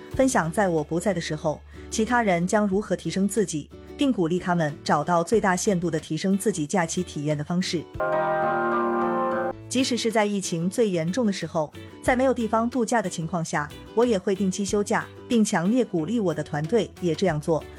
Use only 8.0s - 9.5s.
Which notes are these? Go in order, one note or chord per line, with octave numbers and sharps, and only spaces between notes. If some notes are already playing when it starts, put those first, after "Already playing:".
Already playing: C3 D#3 F4 G4 A#4 C5
G3 D#4
A#2 F4
G3 G4
F3 A4
A2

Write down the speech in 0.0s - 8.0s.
分享在我不在的时候，其他人将如何提升自己，并鼓励他们找到最大限度的提升自己假期体验的方式。